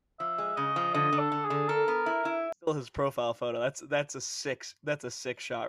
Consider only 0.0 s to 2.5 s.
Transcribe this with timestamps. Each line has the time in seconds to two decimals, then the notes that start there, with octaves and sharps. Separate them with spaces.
0.19 F3 E5
0.38 G#3
0.57 C#3 D#5
0.76 F3
0.94 D3 D#5
1.12 D3
1.19 A4
1.32 D3
1.44 G#4
1.50 D3
1.68 A4 A#4
1.88 B3
2.06 E4
2.25 E4